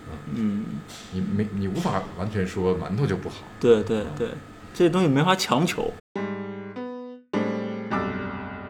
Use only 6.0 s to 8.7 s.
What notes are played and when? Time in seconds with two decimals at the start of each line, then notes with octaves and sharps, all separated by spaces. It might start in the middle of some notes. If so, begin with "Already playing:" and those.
6.16 G#2 G3
6.76 B3
7.33 A2 G3 G#3 C4 D4
7.90 F1 B1 G2 D6 E6 A6